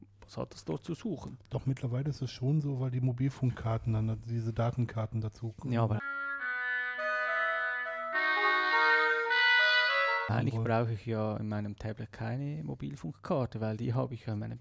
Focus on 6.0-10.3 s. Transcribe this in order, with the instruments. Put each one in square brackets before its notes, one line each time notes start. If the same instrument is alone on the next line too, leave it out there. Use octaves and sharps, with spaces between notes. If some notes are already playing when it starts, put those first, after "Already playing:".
Already playing: [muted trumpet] C#4
B3
[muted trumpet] B3 [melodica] D#5
[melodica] E5
E5
[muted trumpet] D#4 [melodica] F#4
[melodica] G#4
F#4
A#4
[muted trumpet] B4
[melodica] D#5
[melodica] C#5 [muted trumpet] E5
[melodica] A#4